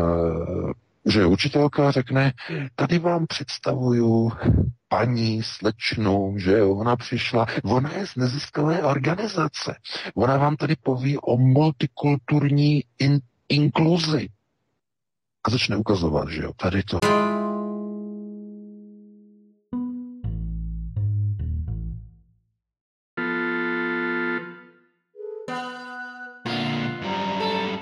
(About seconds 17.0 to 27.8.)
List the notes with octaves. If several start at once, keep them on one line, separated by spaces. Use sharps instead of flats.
G#3 E4 F4 G5
B3
A1
G#2
D#1
A1
F3 B3 F4 A4
G#4 A4 B4
B3 F#6
A#2 D3 B3 F4 E5 F#5
D#5 F#6
F#2 G3 C5 D5 A#5
A4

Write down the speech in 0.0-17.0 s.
že učitelka řekne, tady vám představuju paní, slečnu, že jo, ona přišla, ona je z neziskové organizace, ona vám tady poví o multikulturní in, inkluzi, a začne ukazovat, že jo, tady to